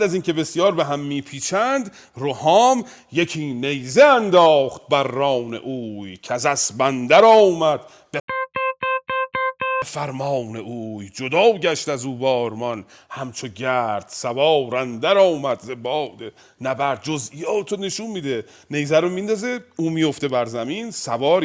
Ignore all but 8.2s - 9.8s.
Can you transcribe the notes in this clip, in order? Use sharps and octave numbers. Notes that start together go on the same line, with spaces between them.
C5
C5
C5
C5
C5
C5